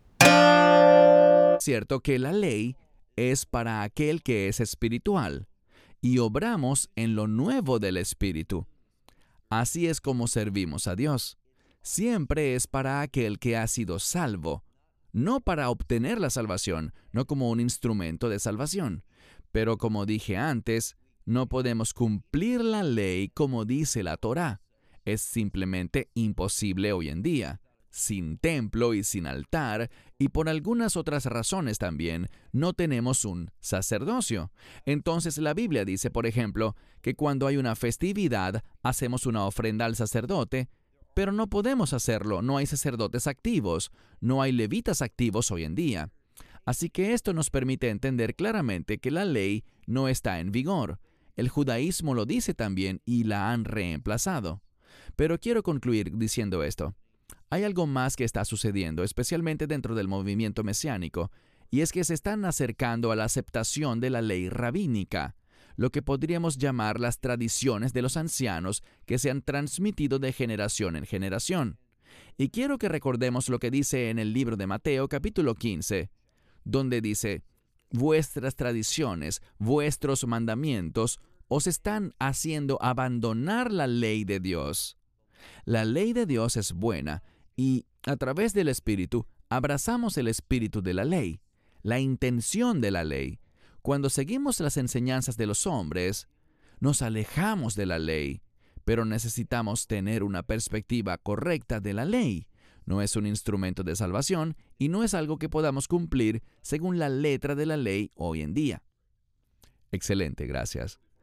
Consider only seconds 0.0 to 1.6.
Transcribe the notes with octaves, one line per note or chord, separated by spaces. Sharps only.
F3 D4